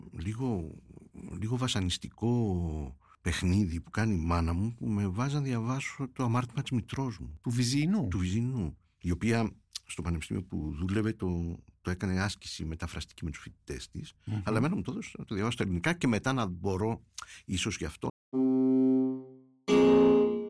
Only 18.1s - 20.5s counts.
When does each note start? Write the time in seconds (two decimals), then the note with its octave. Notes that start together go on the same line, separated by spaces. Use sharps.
18.33 C3
19.68 F2 G#3 A#3